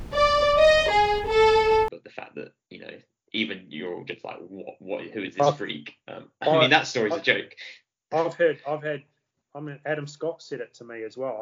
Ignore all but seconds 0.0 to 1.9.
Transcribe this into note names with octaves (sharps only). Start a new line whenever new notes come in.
D5
D#5
G#4
A4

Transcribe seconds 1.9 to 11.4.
But the fact that you know, even you're all just like, what, what, who is this Oh. freak? Um, I Oh, mean, that story's oh. a joke. I've heard, I've had, I mean, Adam Scott said it to me as well.